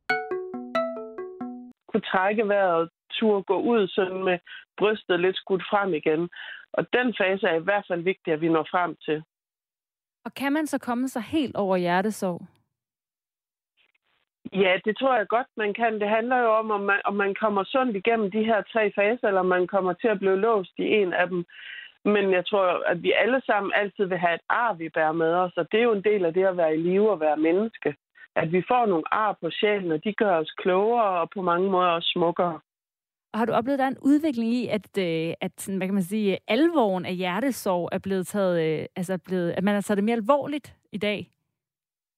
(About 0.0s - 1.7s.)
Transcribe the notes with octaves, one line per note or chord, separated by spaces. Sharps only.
A4 F#5 F#6
F#4
B3
B3 E5 E6
A4
F#4
B3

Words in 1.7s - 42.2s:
kunne trække vejret, tur gå ud sådan med brystet lidt skudt frem igen. Og den fase er i hvert fald vigtig, at vi når frem til. Og kan man så komme sig helt over hjertesorg? Ja, det tror jeg godt, man kan. Det handler jo om, om man, om man kommer sundt igennem de her tre faser, eller om man kommer til at blive låst i en af dem. Men jeg tror, at vi alle sammen altid vil have et ar, vi bærer med os, og det er jo en del af det at være i live og være menneske. At vi får nogle ar på sjælen, og de gør os klogere og på mange måder også smukkere. Og har du oplevet, at der er en udvikling i, at, øh, at hvad kan man sige, alvoren af hjertesorg er blevet taget, øh, altså blevet, at man har taget det mere alvorligt i dag?